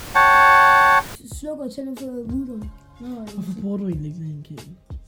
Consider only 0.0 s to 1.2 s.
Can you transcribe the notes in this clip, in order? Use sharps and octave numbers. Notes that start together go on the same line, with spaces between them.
C#5 F#5 G5 A5